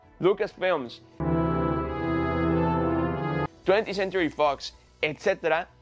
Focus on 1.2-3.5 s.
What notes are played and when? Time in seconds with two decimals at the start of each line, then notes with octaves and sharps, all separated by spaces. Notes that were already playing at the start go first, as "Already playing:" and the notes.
Already playing: D2 C3 E3 E4
1.75 E2 C3 E3 G#4
2.40 A4
2.73 F4
3.04 E2 D3 F3 G#4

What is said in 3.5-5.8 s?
20th Century Fox, etc.,